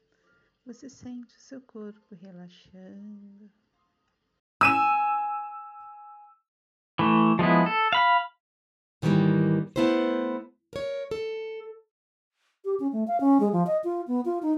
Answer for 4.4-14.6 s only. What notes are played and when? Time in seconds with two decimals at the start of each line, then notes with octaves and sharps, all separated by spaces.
4.61 G#5 E6 D#7 E7
6.99 E3 A3
7.39 F3 G#3 B3 E4
7.66 A4
7.93 F5 B5
9.02 G#2 D#3 E3 F#3 G3 A#3
9.76 A3 B3 E4 G4 C5
10.73 A#4 C#5
11.11 A4
12.65 G4
12.80 C#4
12.93 A3
13.08 F5
13.20 C#4
13.40 G#3
13.52 F3
13.67 D#5
13.84 F4
14.08 B3
14.25 F4
14.43 D#4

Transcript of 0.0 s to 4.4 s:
você sente o seu corpo relaxando,